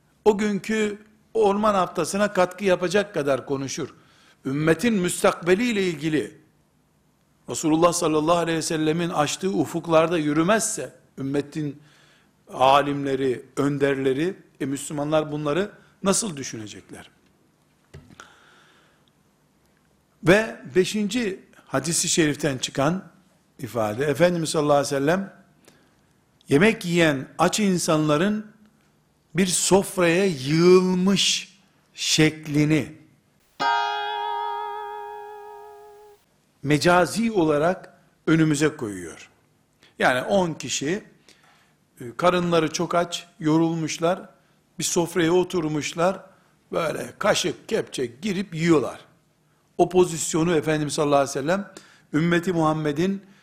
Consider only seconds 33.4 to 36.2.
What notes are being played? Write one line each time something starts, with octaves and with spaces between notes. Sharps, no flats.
G#4 F5 G5 A#5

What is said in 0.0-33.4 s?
o günkü orman haftasına katkı yapacak kadar konuşur. Ümmetin müstakbeliyle ilgili Resulullah sallallahu aleyhi ve sellemin açtığı ufuklarda yürümezse, ümmetin alimleri, önderleri, e Müslümanlar bunları nasıl düşünecekler? Ve beşinci hadisi şeriften çıkan ifade, Efendimiz sallallahu aleyhi ve sellem, yemek yiyen aç insanların bir sofraya yığılmış şeklini